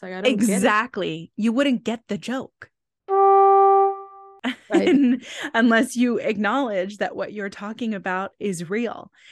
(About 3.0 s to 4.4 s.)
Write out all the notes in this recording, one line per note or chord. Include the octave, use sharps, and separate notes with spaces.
G4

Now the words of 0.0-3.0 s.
Like i don't exactly. You wouldn't get the joke.